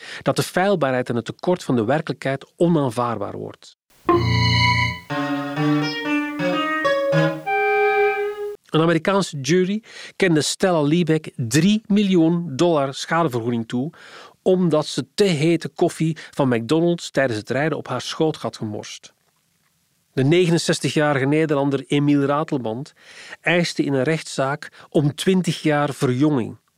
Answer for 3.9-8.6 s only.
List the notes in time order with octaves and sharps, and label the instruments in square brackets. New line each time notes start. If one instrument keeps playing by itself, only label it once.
[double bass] F2 A#2 [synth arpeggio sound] F4 [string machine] B5 C7 C#7
[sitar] C#3
D3
A#4
D4
F3
D#4
C#5
D#3
[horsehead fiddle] G#4 [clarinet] G5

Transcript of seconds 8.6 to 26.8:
Een Amerikaanse jury kende Stella Liebeck 3 miljoen dollar schadevergoeding toe omdat ze te hete koffie van McDonald's tijdens het rijden op haar schoot had gemorst. De 69-jarige Nederlander Emiel Ratelband eiste in een rechtszaak om 20 jaar verjonging